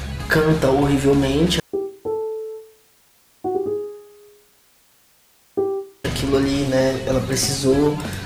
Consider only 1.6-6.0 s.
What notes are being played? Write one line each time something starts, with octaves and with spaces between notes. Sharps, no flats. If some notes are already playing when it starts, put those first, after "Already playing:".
G4
A4
F#4
G4
G#4
G4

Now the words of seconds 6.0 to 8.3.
Aquilo ali, né? Ela precisou